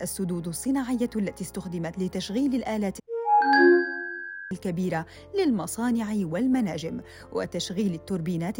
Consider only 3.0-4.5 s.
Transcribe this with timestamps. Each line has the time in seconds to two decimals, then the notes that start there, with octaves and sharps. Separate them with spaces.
3.08 A#4
3.26 G#5
3.42 C#4 G6
3.53 G#6
3.58 F4